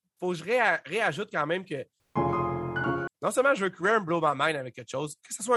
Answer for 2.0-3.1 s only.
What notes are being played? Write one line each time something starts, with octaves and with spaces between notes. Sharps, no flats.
F1 F2 C#3 F3 G#5 C6
C6 D#6
F#6
C#3 F3 C#6 F6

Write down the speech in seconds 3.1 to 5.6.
non seulement je veux Rare me blow my mind avec quelque chose, que ce soit